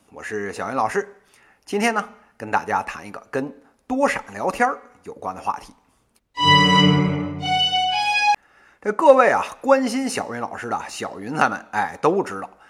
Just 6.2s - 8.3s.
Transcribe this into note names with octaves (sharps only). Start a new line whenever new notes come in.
F#2 D3 F#3 B5
F#5
G#5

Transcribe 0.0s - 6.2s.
我是小云老师。今天呢，跟大家谈一个跟多闪聊天有关的话题。